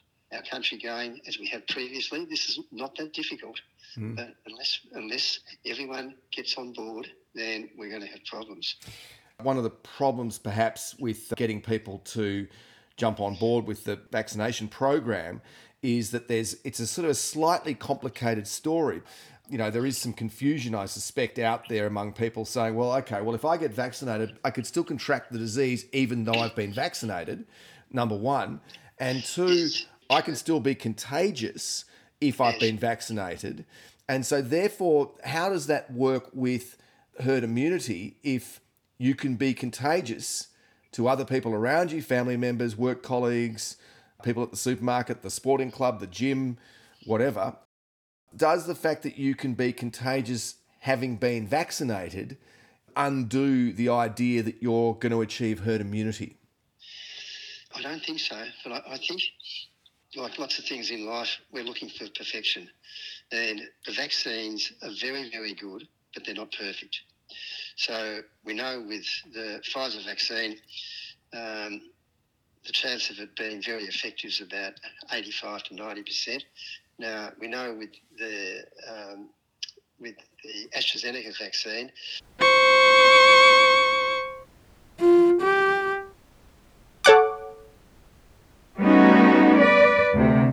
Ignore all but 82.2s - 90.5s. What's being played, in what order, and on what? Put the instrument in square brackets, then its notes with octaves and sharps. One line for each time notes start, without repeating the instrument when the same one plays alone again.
[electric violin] C5 C#6
[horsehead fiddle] F4
G4
[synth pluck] A4 C#5 F#5 D6
[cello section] G3 A3 B3 C#4 D#4 F#4
B4 D5
D2 C3